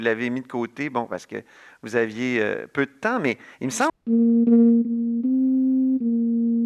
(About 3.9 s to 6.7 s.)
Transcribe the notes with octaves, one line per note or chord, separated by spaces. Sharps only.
A#3
A#3
A#3
C4
A#3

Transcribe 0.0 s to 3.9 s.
l'avez mis de côté, bon, parce que vous aviez peu de temps, mais il me semble